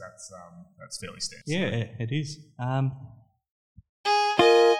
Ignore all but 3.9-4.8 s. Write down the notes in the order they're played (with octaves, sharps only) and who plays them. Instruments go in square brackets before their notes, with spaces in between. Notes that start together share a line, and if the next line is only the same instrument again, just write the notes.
[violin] G#4
[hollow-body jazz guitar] F4 [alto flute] A#4 [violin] D#5 G#5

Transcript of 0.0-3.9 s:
That's um, that's fairly standard. Yeah, it is. Um,